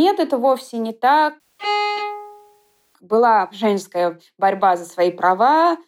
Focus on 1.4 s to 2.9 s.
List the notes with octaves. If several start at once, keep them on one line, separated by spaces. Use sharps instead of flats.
G#4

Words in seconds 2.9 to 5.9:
Была женская борьба за свои права.